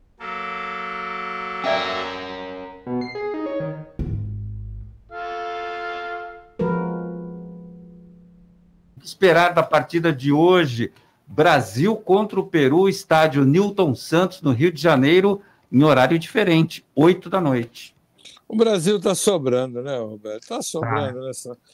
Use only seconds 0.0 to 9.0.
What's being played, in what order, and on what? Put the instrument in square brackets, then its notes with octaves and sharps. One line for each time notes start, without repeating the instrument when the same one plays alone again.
[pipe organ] F#3 A#3 A4
[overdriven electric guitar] C#4 A#4 [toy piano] D5 E5 G5
[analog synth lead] B2
C7
G#4
D#4
C#5
D#3
[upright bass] G#1
[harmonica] F4 A4 F5
[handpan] F3 G#3 F#4 A#4 B4